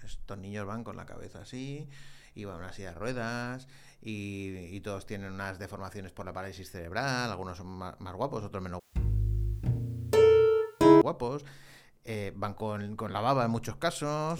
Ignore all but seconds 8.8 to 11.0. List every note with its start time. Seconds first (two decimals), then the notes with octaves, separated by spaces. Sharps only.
8.96 G#1 F4
9.63 F2 A#2
10.13 A4 A#4
10.81 D3 D#4 E4 G#4